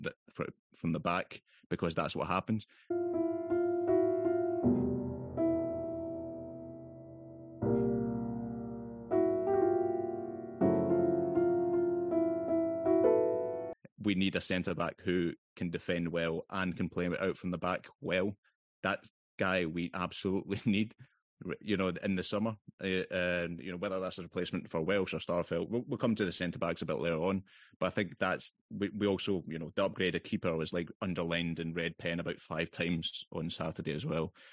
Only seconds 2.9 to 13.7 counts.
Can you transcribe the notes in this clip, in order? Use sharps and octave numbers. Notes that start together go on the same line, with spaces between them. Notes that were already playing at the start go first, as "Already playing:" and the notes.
Already playing: E4 F4
E4
F4
E4 F#4
F4
F1 E2 B2 G3
E4
C2 A#2 G3 A#3
E4 F#4
G4
F#4
F4
F#2 C#3 F3 A3 E4 F#4
F4
E4
F4
F4
E4
E4
E4 F#4
A4 B4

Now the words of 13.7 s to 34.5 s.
We need a centre back who can defend well and can play out from the back well. That guy we absolutely need. You know, in the summer, uh, and you know whether that's a replacement for Welsh or Starfelt, we'll, we'll come to the centre backs a bit later on. But I think that's we, we also, you know, the upgrade of keeper was like underlined in red pen about five times on Saturday as well.